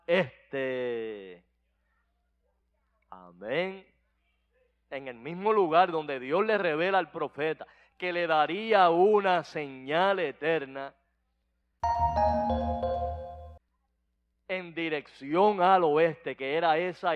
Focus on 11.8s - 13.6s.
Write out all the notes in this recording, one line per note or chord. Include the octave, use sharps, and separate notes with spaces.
D#2 F5 A#5
D#2
A#3 D#5 G#5
A#3
D#2 C5 F5
D#2
D#2 C5 F5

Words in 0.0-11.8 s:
este. Amén en el mismo lugar donde Dios le revela al profeta que le daría una señal eterna